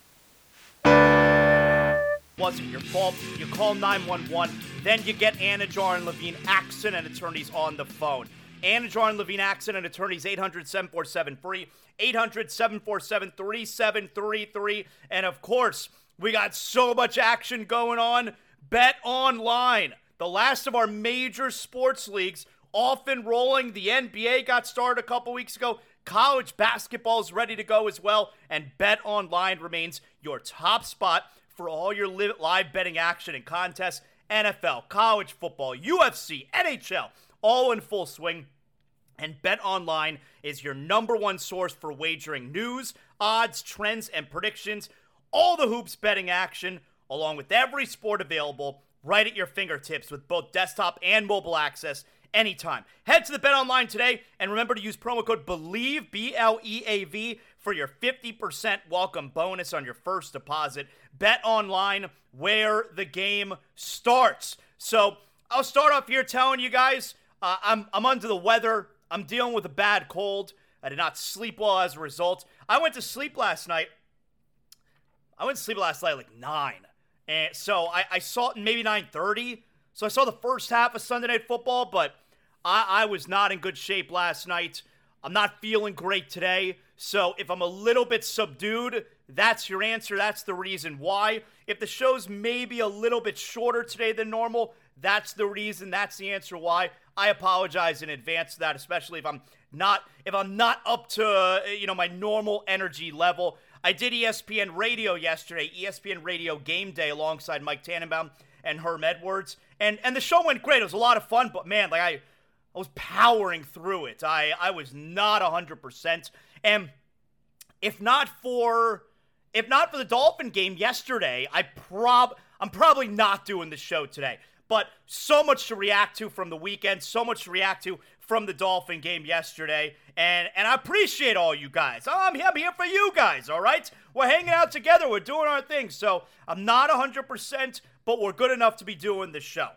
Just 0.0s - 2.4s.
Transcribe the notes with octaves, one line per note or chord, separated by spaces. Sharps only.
D2 D4 B4 D5